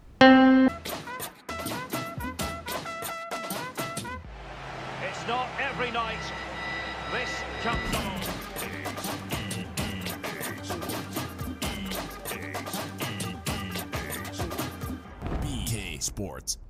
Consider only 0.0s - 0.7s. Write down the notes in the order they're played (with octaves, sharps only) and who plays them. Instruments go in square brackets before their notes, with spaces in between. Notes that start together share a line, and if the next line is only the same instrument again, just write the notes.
[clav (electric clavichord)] C4